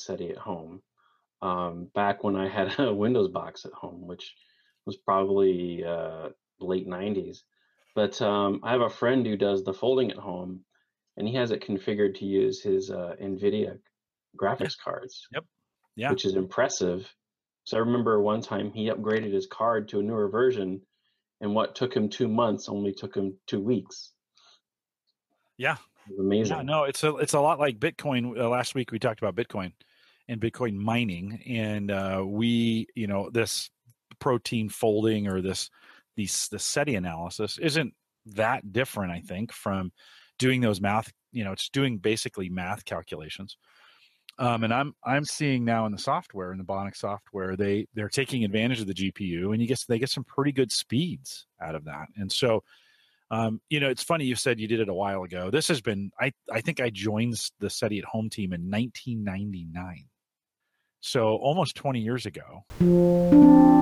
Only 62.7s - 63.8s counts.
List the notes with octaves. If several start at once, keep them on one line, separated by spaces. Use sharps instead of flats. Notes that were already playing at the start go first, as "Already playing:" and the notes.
F3
D4
C4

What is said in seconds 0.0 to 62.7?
SETI at home um, back when I had a Windows box at home, which was probably uh, late 90s. But um, I have a friend who does the folding at home, and he has it configured to use his uh, NVIDIA graphics cards. Yep. Yeah. Which is impressive. So I remember one time he upgraded his card to a newer version, and what took him two months only took him two weeks. Yeah, amazing. Yeah, no, it's a it's a lot like Bitcoin. Uh, last week we talked about Bitcoin and Bitcoin mining, and uh, we, you know, this protein folding or this these the SETI analysis isn't that different. I think from doing those math. You know, it's doing basically math calculations. Um, and I'm I'm seeing now in the software in the BOINC software they they're taking advantage of the GPU and you get they get some pretty good speeds out of that. And so um, you know, it's funny you said you did it a while ago. This has been I I think I joined the SETI at Home team in 1999. So almost 20 years ago.